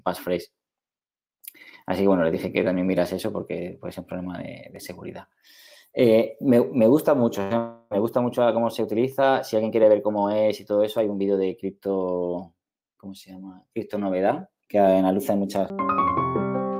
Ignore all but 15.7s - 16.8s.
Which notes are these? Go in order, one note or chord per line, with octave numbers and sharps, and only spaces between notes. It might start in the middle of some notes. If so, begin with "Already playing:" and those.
Already playing: G3
C#4 C6
D#6
F2 C#6
C6
C3 C#6
G3
C4